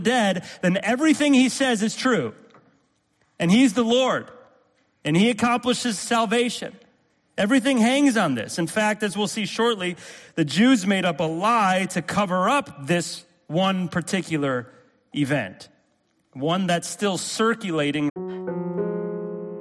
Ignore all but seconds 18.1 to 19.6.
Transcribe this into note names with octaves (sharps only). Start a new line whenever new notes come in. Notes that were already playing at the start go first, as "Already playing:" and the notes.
F#3
F3
G#3